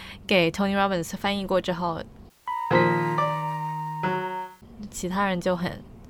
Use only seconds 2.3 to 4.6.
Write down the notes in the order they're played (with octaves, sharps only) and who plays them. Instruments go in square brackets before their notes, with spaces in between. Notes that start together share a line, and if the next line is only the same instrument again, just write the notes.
[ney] A#5 [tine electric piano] B5
[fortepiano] A#2 F3 [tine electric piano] D#3 C6 B6
[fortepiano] D5
F#3